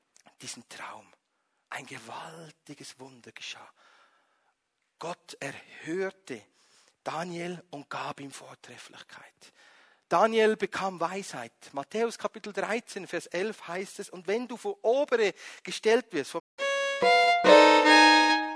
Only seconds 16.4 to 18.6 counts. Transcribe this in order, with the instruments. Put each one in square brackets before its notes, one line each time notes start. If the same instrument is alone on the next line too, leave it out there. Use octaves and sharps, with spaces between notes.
[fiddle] C#5
[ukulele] B4 [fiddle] F5
[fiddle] D#4 A4 [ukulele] B4 C5 D5
[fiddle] D#4 G#5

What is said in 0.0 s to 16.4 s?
diesen Traum. Ein gewaltiges Wunder geschah. Gott erhörte Daniel und gab ihm Vortrefflichkeit. Daniel bekam Weisheit. Matthäus Kapitel 13, Vers 11 heißt es, und wenn du vor Obere gestellt wirst, vor